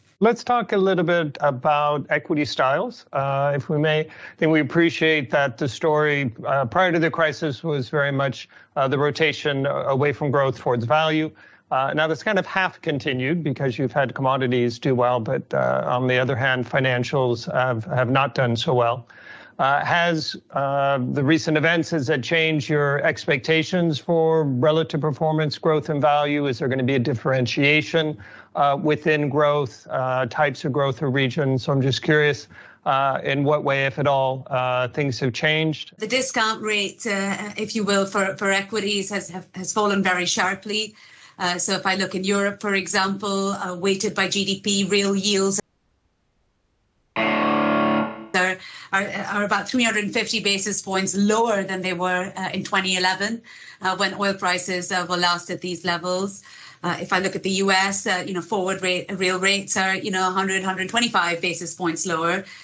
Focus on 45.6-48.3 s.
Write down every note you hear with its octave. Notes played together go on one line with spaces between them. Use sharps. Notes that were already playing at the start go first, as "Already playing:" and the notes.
A2 D3